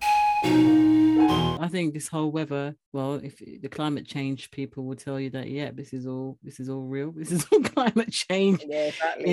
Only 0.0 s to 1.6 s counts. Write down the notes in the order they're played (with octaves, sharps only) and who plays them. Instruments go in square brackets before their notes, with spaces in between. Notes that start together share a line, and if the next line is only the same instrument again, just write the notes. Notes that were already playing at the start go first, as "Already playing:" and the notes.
[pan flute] G#5
[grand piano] B2 F3 F#3 [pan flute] D#4
[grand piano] A#2
A4 F#5 G#5
[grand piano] E2 B2 [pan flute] C6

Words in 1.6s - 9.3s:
I think this whole weather. Well, if the climate change people will tell you that, yeah, this is all this is all real. This is all climate change yeah, exactly.